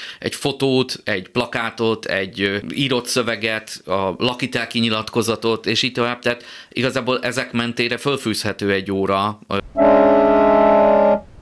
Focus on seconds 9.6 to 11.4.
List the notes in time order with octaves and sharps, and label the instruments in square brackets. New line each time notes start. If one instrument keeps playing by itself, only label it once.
[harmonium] G#3 C#4 D4 [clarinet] E5